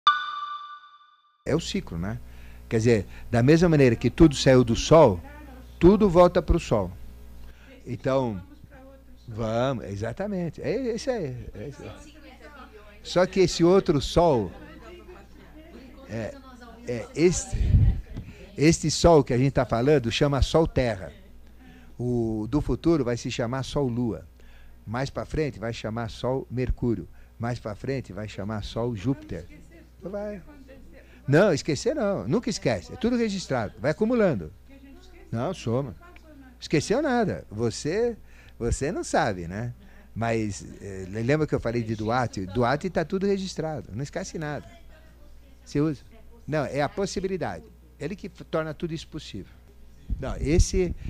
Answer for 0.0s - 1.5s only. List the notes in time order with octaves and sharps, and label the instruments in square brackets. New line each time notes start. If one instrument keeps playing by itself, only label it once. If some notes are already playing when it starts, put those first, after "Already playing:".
[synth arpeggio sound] D6 F#6